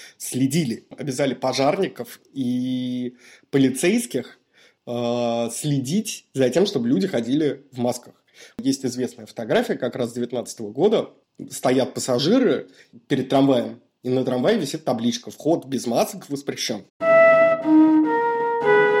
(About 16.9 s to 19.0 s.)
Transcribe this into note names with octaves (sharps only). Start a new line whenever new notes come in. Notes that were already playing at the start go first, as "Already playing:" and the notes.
E5
D#4
A#4
G#4 B4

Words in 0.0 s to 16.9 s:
следили, обязали пожарников и полицейских Э, следить за тем, чтобы люди ходили в масках. Есть известная фотография как раз с 2019 года. Стоят пассажиры перед трамваем, и на трамвае висит табличка «Вход без масок воспрещен».